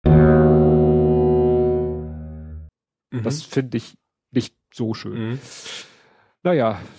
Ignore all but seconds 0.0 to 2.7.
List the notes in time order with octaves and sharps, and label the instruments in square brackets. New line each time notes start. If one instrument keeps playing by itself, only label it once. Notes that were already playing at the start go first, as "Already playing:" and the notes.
[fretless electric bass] D#2 [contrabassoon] B2